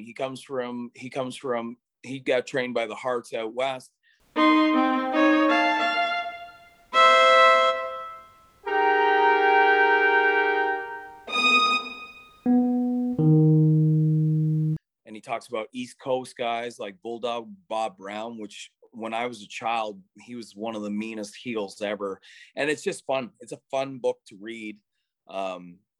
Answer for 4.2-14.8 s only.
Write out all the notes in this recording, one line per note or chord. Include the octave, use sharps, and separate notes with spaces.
D#4 C6
C4
D#4 C#5
F5 A5
F5
C5 E5
D#4 G4 G#4 A#4 G5
D#6
B3
D#3